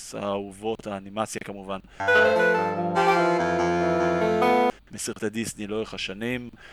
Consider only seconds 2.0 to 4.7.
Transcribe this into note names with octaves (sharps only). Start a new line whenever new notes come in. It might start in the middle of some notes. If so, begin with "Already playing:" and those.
Already playing: G2
B4
A3
C5
F3 B4
G2 A4
F3
F3 G4
G4
E3 F4
F2
F2
E3
F2
A3
B3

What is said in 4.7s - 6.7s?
מסרטי דיסני לאורך השנים,